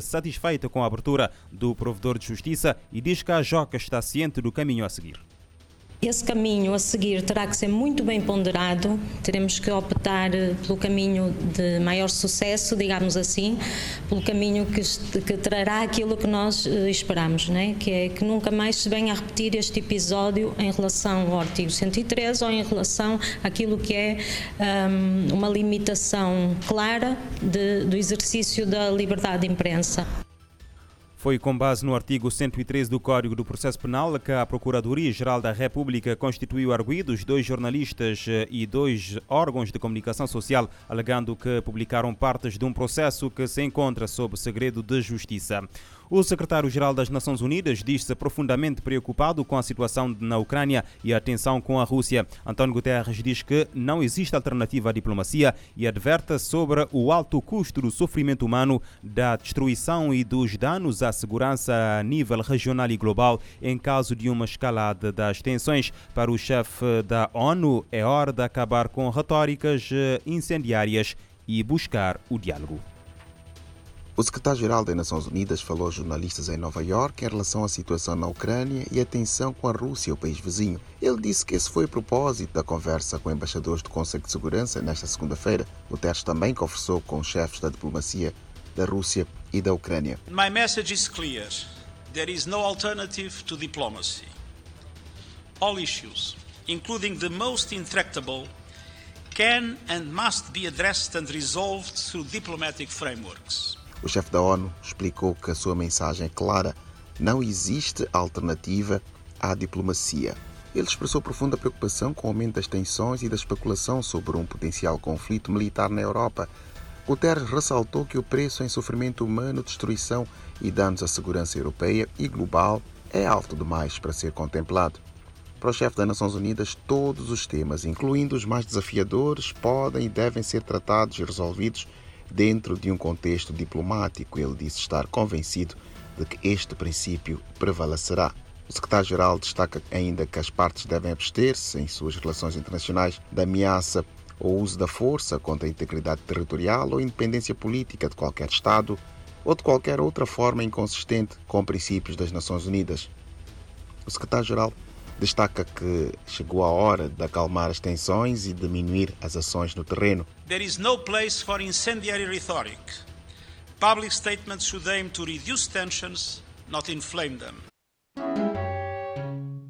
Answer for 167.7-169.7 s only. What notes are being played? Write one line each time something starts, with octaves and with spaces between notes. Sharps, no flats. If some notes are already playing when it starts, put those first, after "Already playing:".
E2 E3 C#4 E4
G3 G#3 E4
F#2 G4 C#5
C#3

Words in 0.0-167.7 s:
satisfeita com a abertura do provedor de justiça e diz que a JOCA está ciente do caminho a seguir. Esse caminho a seguir terá que ser muito bem ponderado, teremos que optar eh, pelo caminho de maior sucesso, digamos assim, pelo caminho que, que trará aquilo que nós eh, esperamos, né? que é que nunca mais se venha a repetir este episódio em relação ao artigo 113 ou em relação àquilo que é um, uma limitação clara de, do exercício da liberdade de imprensa. Foi com base no artigo 113 do Código do Processo Penal que a Procuradoria-Geral da República constituiu arguídos dois jornalistas eh, e dois órgãos de comunicação social, alegando que publicaram partes de um processo que se encontra sob segredo de justiça. O secretário-geral das Nações Unidas diz-se profundamente preocupado com a situação na Ucrânia e a tensão com a Rússia. António Guterres diz que não existe alternativa à diplomacia e adverte sobre o alto custo do sofrimento humano, da destruição e dos danos à segurança a nível regional e global em caso de uma escalada das tensões. Para o chefe da ONU, é hora de acabar com retóricas eh, incendiárias e buscar o diálogo. O secretário-geral das Nações Unidas falou aos jornalistas em Nova York em relação à situação na Ucrânia e a tensão com a Rússia, o país vizinho. Ele disse que esse foi o propósito da conversa com embaixadores do Conselho de Segurança nesta segunda-feira. Guterres também conversou com chefes da diplomacia da Rússia e da Ucrânia. My message is clear. There is no alternative to diplomacy. All issues, including the most intractable, can and must be addressed and resolved through diplomatic frameworks. O chefe da ONU explicou que a sua mensagem é clara: não existe alternativa à diplomacia. Ele expressou profunda preocupação com o aumento das tensões e da especulação sobre um potencial conflito militar na Europa. Guterres ressaltou que o preço em sofrimento humano, destruição e danos à segurança europeia e global é alto demais para ser contemplado. Para o chefe das Nações Unidas, todos os temas, incluindo os mais desafiadores, podem e devem ser tratados e resolvidos dentro de um contexto diplomático. Ele disse estar convencido de que este princípio prevalecerá. O secretário-geral destaca ainda que as partes devem abster-se, em suas relações internacionais, da ameaça ou uso da força contra a integridade territorial ou independência política de qualquer Estado ou de qualquer outra forma inconsistente com princípios das Nações Unidas. O secretário-geral destaca que chegou a hora de acalmar as tensões e diminuir as ações no terreno. There is no place for incendiary rhetoric. Public statements should aim to reduce tensions, not inflame them.